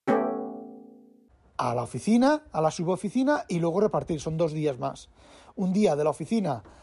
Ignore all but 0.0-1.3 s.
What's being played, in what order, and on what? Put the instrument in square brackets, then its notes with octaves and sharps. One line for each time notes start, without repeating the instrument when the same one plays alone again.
[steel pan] A3 B3 C#4 G4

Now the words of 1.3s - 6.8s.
a la oficina, a la suboficina y luego repartir, son dos días más. Un día de la oficina